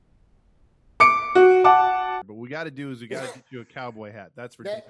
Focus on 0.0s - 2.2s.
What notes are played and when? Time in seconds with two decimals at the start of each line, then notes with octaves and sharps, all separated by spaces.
1.00 D6 C#7 D7
1.35 F#4
1.64 F#5 A5 D6